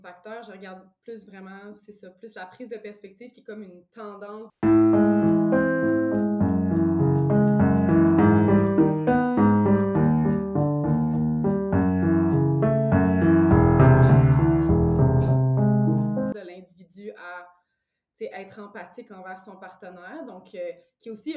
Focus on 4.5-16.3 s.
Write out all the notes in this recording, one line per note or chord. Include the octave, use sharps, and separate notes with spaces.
A2
G#3
E3
C4
A2
G#3
F#2
E3
C#3
G#3
F#2
E3
G#2
G3
D#3
B3
G#2
G3
D#2
G3
D3
D#2
D#2
G3
F#2
E3
C#3
A3
F#2
E3
E1
C3
D2
E3
E1
C3
C3
G#3
D#3
C4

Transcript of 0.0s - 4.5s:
facteur, je regarde plus vraiment, c'est ça, plus la prise de perspective qui est comme une tendance